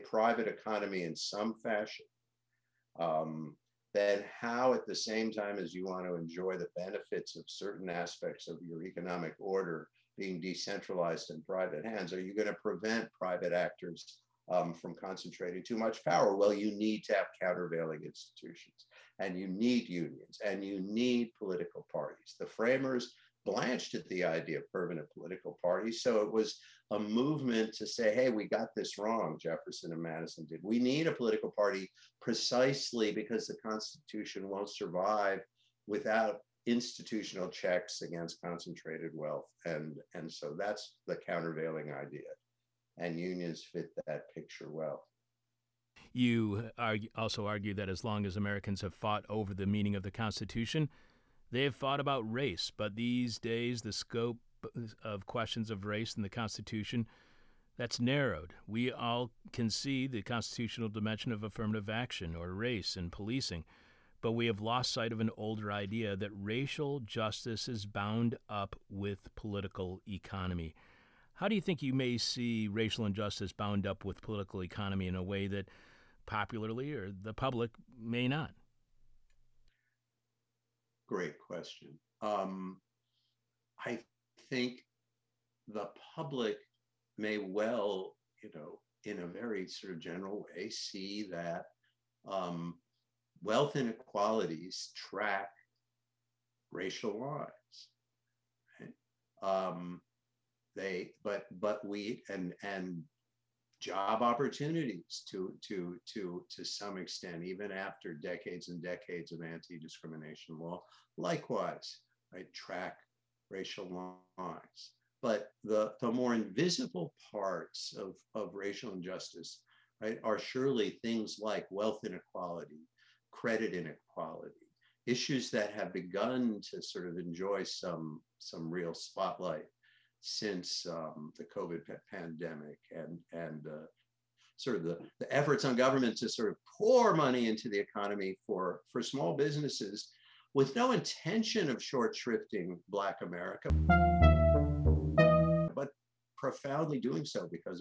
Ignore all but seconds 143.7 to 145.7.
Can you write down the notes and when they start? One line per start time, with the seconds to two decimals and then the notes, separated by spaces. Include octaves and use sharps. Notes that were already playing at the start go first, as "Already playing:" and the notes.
Already playing: D#2
143.88 F3 F5
144.21 D#2 E5
144.54 D3
144.85 D#2
145.18 E3 D#5